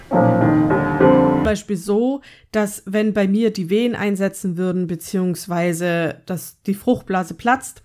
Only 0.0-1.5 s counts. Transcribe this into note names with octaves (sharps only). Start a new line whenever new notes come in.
B1 A#2 F3 A#3 C#4
F1 D#2 D#3
D#2 D3 G3
F2 D3 G3 C4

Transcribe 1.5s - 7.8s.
Beispiel so, dass wenn bei mir die Wehen einsetzen würden, beziehungsweise dass die Fruchtblase platzt,